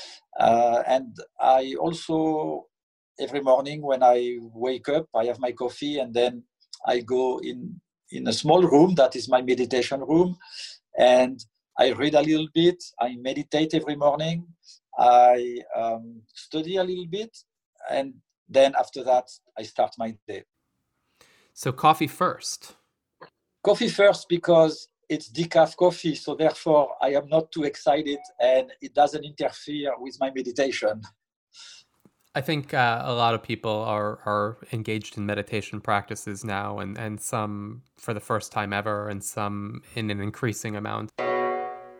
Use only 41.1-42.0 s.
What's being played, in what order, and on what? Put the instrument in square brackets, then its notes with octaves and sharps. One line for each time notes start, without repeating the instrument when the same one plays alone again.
[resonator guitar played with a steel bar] B2 [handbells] G#4 C#5 F#5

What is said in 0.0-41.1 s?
Uh, and I also, every morning when I wake up, I have my coffee and then I go in, in a small room that is my meditation room. And I read a little bit, I meditate every morning, I um, study a little bit, and then after that, I start my day. So coffee first. Coffee first because it's decaf coffee, so therefore I am not too excited and it doesn't interfere with my meditation. I think uh, a lot of people are are engaged in meditation practices now, and and some for the first time ever, and some in an increasing amount.